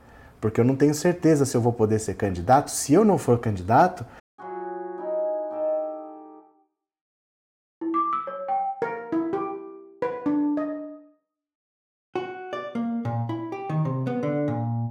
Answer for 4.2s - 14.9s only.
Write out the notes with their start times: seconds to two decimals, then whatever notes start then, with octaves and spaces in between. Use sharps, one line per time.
4.38 F#3 F4 F#4 G#4
4.98 D#4 E4 G#4
5.51 D#4 G4 A4 D#5
7.81 E4
7.94 D6
8.13 E6
8.27 C#5
8.48 G5
8.82 A#4
9.12 E4
9.33 G4
10.02 B4
10.26 D4
10.57 D#5
12.15 F#4
12.53 D5
12.75 A#3
13.05 A#2
13.29 E4
13.52 G4
13.70 D#3
13.85 C3
14.07 B3
14.23 D3
14.48 A#2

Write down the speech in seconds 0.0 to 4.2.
porque eu não tenho certeza se eu vou poder ser candidato. Se eu não for candidato,